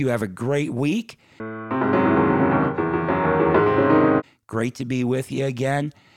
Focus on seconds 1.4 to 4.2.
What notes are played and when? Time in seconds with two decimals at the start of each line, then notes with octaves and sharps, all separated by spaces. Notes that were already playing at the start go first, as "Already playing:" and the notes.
Already playing: A2 A3
1.71 C3 C4
1.81 G#2 G#3
1.93 F#2 F#3
2.05 E2 E3
2.16 D#2 D#3
2.28 C3
2.40 C#3
2.50 D#2 D#3
2.77 E2 E3
2.93 E2 E3
3.08 F#2 F#3
3.23 D#2 D#3
3.40 E2 E3
3.55 G#2 G#3
3.66 C3 C4
3.78 C#3 C#4
3.90 D#3 D#4
4.01 D#3 D#4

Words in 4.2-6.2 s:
Great to be with you again.